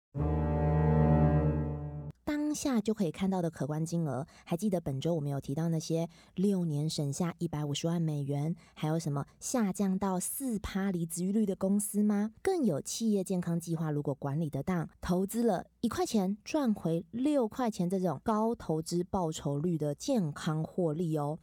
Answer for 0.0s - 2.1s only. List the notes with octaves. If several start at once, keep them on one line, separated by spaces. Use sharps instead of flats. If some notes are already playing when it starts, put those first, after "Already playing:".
D#2 D3